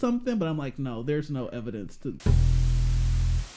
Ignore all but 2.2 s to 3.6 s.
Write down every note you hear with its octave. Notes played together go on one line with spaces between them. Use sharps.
E1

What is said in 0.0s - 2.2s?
something, but I'm like, no, there's no evidence to.